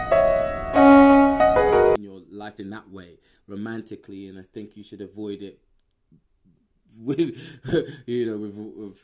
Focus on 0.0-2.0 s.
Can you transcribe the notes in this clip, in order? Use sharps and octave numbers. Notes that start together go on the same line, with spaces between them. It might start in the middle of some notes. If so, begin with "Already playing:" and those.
Already playing: D#5 F#5
C#5 E5
C#4 D#5 F#5
D#5 F#5
G#4 B4
F#4 A#4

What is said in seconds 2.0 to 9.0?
in your life in that way romantically and i think you should avoid it with you know with with,